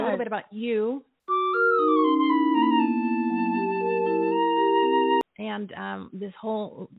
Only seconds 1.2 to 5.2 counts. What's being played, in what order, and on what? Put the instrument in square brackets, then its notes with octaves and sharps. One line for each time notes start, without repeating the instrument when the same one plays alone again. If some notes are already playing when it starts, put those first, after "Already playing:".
[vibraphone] F#4 [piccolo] D6
[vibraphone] A#4 [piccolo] F6
[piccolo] E6
[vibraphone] D#4 [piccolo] D#6
[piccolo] D6
C#6
[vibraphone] C#4 [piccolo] C6
[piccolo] C6
[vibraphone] E4 [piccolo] B5
[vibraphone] A#3 [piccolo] A#5
[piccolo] B5
A#5
[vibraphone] B3 [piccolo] A5
[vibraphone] E4
F#3
G4
A#4
E4
[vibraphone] E4 [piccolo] A#5
[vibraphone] G4
C4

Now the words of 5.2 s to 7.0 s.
and um, this whole